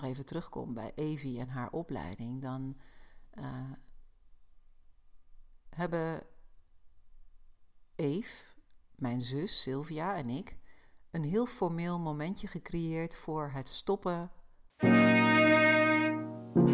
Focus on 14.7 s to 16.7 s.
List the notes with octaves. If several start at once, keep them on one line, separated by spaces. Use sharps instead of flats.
A#2 F#3 A#3 C#4 D#4
C#3 F3 A#3